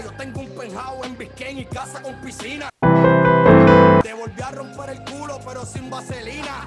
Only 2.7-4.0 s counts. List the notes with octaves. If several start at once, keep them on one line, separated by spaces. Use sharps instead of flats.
C3 E3 G3 B4
C5
B4
G2 E3 A3 C4 C5
B4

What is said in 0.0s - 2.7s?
Yo tengo un penthouse en Biscayne y casa con piscina.